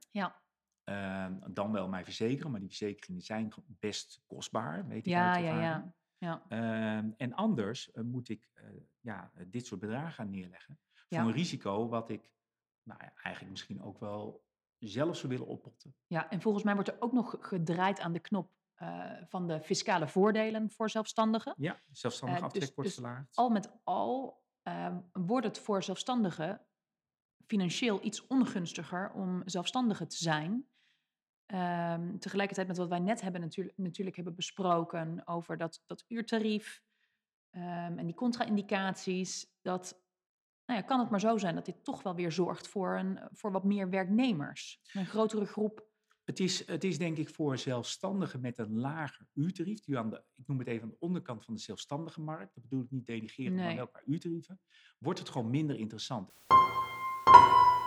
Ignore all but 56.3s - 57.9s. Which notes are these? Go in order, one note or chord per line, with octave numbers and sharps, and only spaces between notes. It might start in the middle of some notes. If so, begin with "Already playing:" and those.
C6
C6
B5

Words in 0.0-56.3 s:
Ja, Ehm, dan wel mij verzekeren, maar die verzekeringen zijn best kostbaar, weet ik ja, uit ja, ja. ja. Ehm, en anders eh, moet ik eh, ja, dit soort bedragen gaan neerleggen. Voor Ja. een risico wat ik nou eigenlijk misschien ook wel zelf zou willen oppotten. Ja, en volgens mij wordt er ook nog gedraaid aan de knop eh, van de fiscale voordelen voor zelfstandigen. Ja, zelfstandig Eh, dus- dus verlaagd. Al met al eh, wordt het voor zelfstandigen financieel iets ongunstiger om zelfstandige te zijn. Ehm, tegelijkertijd met wat wij net hebben natuurlijk, natuurlijk hebben besproken over dat, dat uurtarief ehm, en die contra-indicaties, dat nou ja, kan het maar zo zijn dat dit toch wel weer zorgt voor, een, voor wat meer werknemers. Een grotere groep. Het is, het is denk ik voor zelfstandigen met een lager uurtarief, die aan de, ik noem het even aan de onderkant van de zelfstandige markt, dat bedoel ik niet delegeren, Nee. maar wel qua uurtarieven, wordt het gewoon minder interessant.